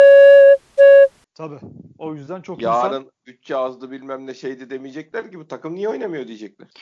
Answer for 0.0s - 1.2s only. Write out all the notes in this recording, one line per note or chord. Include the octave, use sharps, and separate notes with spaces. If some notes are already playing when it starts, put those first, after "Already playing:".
Already playing: C#5
C#5